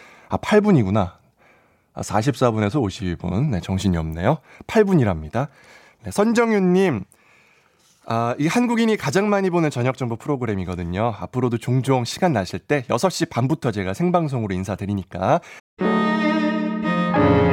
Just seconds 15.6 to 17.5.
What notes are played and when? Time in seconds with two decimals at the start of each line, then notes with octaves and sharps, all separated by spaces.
15.81 F#3 A3 D#4
16.83 F3 D#4
17.14 F2 A2 C#3 D4 G#5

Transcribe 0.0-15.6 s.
아, 8분이구나. 아, 44분에서 52분. 네, 정신이 없네요. 8분이랍니다. 네, 선정윤님, 아, 이 한국인이 가장 많이 보는 저녁 정보 프로그램이거든요. 앞으로도 종종 시간 나실 때 6시 반부터 제가 생방송으로 인사드리니까